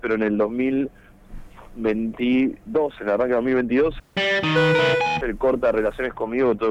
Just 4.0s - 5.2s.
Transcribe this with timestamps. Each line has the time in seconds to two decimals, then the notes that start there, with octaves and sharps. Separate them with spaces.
4.17 G3
4.43 D#3
4.56 B4
4.75 E4 A#4
5.01 D#2 G#5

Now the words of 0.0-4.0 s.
pero en el 2022, en el arranque de 2022,